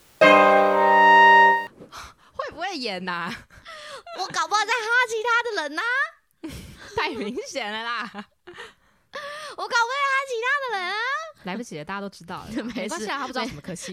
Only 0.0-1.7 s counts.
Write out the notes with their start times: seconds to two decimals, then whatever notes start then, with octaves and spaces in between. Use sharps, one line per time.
0.21 G2 C5 D#5
0.74 A#5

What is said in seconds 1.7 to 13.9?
会不会演呐、我搞不好在哈其他的人呐、太明显了啦，我搞不好在哈其他的人啊。来不及了，大家都知道了， 没事没关系啊，他不知道什么科系。